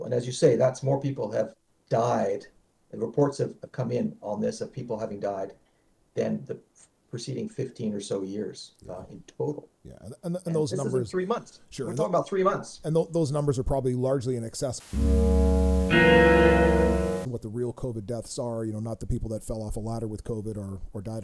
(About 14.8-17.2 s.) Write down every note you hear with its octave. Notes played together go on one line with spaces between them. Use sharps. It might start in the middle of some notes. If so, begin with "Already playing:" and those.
C#2 F#2 A3
C#2 E3 A#3 F4 B4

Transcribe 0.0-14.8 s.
And as you say, that's more people have died. And reports have, have come in on this of people having died than the preceding 15 or so years uh, in total. Yeah, and, and, and those numbers three months. Sure, we're talking about three months, and th- those numbers are probably largely in excess